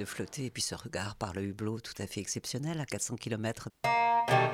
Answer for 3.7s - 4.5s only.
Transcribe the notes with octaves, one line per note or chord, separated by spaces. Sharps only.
A#3
B2 D#3 G3 A3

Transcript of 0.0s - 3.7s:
flotter, et puis ce regard par le hublot tout à fait exceptionnel à 400 km